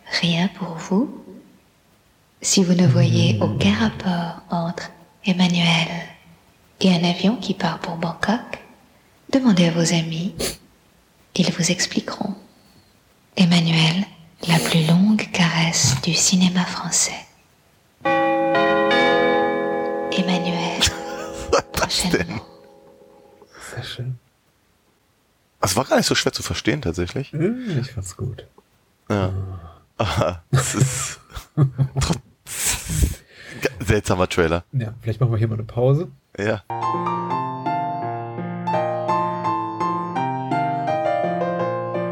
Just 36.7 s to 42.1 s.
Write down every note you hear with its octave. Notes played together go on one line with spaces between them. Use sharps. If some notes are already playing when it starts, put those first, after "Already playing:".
Already playing: A#2 G5 A#5
A5 C6
F3
A#5 D6
C3 A5 C6
D#3 F5 A5
A#2
F3
A5
A#2 D#5 G5
F3 A5 C6
A2 A5 C6
F3 A5 C6
C3 G5 A#5
D#3 F5 A5
A2 D#5 G5
D5 F5
F3 D5
C5
A#2 C5
F3 D5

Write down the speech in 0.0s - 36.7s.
rien pour vous, si vous ne voyez aucun rapport entre Emmanuel et un avion qui part pour Bangkok, demandez à vos amis. Ils vous expliqueront. Emmanuel, la plus longue caresse du cinéma français. Emmanuel, prochainement. Sehr schön. Das war gar nicht so schwer zu verstehen, tatsächlich. Hm, Ich fand's gut. Ja. Aber es ist seltsamer Trailer. Ja, vielleicht machen wir hier mal eine Pause. Ja.